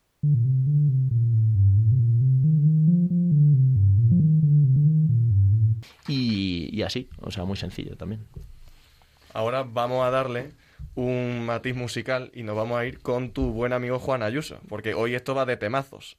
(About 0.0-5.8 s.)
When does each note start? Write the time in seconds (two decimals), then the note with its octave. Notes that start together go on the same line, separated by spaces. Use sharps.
0.23 D3
0.34 A#2
0.45 C3
0.67 D3
0.89 C3
1.11 A#2
1.33 A2
1.55 G2
1.77 A2
1.92 C3
1.99 A#2
2.21 C3
2.44 D#3
2.58 D3
2.66 D#3
2.88 F3
3.10 F3
3.31 D3
3.54 C3
3.76 G2
3.98 A#2
4.12 F3
4.20 D#3
4.43 D3
4.64 C3
4.76 D3
4.86 D#3
5.09 A#2
5.31 G2
5.52 A2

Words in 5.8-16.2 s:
y, así, o sea, muy sencillo también. Ahora vamos a darle un matiz musical y nos vamos a ir con tu buen amigo Juan Ayuso, porque hoy esto va de temazos.